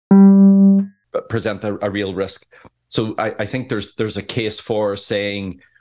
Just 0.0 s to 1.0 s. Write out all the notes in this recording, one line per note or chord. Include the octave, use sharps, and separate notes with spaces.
G3